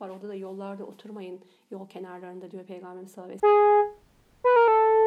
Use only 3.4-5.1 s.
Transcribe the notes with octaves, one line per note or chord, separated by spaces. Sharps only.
G#4
B4
A#4
A4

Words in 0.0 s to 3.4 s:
var. Orada da yollarda oturmayın yol kenarlarında diyor Peygamber sallallahu aleyhi